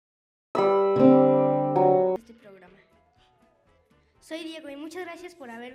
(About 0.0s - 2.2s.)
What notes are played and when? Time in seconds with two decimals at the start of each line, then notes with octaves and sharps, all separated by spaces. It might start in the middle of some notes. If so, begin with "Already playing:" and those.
0.55 G3 B5 E6
0.96 D3 C4
1.76 F#3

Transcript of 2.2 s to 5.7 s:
a este programa. Soy Diego y muchas gracias por haber